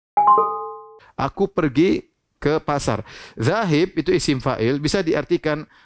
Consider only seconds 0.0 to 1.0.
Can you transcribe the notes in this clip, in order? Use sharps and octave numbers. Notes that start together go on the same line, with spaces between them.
G#5
C6
A4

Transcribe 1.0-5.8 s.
Aku pergi ke pasar. Zahib itu isim fa'il bisa diartikan